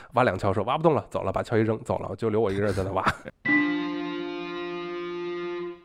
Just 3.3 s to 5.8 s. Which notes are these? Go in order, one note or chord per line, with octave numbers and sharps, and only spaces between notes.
D4 F4 C5 B6